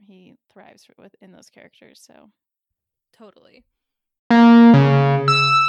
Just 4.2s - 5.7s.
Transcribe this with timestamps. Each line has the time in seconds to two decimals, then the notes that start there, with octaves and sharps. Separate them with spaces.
4.30 A#3
4.74 C#3
5.28 E6